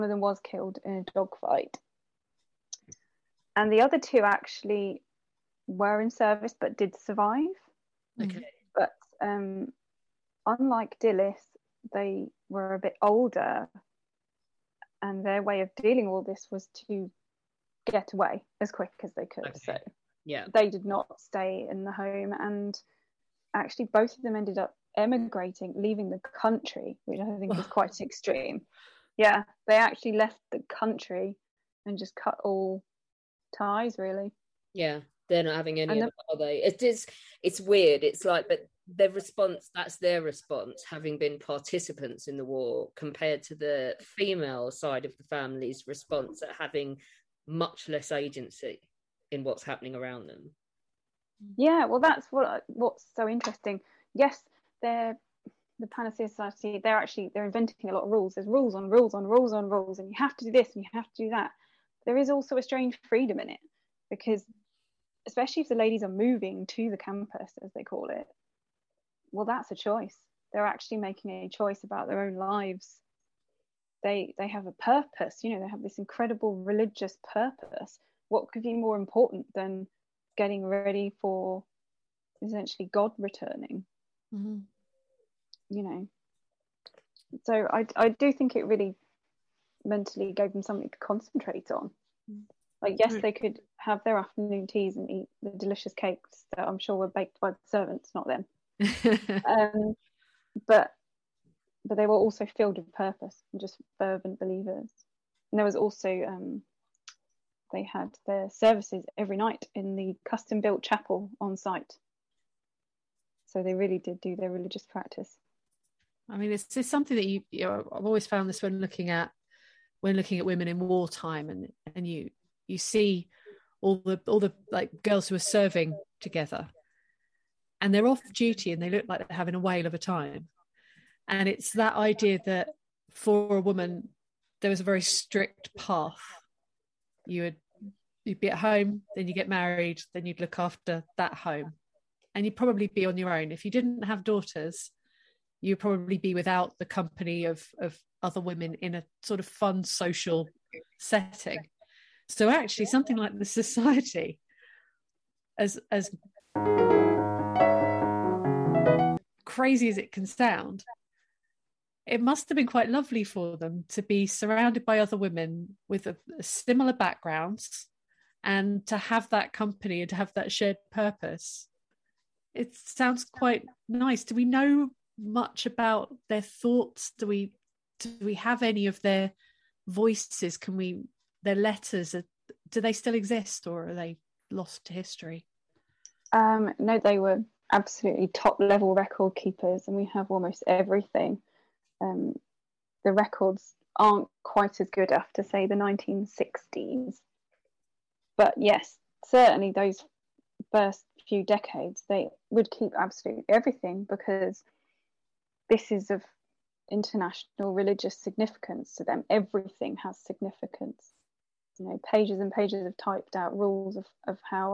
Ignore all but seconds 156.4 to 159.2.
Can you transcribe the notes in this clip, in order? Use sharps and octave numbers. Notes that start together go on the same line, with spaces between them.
G#2
G#4
F#3 A#4
E4 G#4
G#2
G#2
G#2
F#5
G#2 C#5 E5
G#2
G#2
F#3
C#3
E2
E5
E2 B4 D#5
F#5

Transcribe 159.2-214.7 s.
crazy as it can sound, it must have been quite lovely for them to be surrounded by other women with a, a similar backgrounds and to have that company and to have that shared purpose. It sounds quite nice. Do we know much about their thoughts? Do we do we have any of their voices? Can we their letters? Are, do they still exist or are they lost to history? Um, no, they were absolutely top level record keepers, and we have almost everything. Um, the records aren't quite as good after, say, the 1960s. But yes, certainly those first few decades, they would keep absolutely everything because this is of international religious significance to them. Everything has significance. You know, pages and pages of typed out rules of, of how